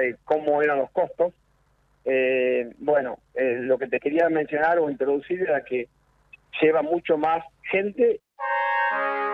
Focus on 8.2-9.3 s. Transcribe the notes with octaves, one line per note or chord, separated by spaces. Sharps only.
C5 C#5 G#5 A#5
G#3 C#4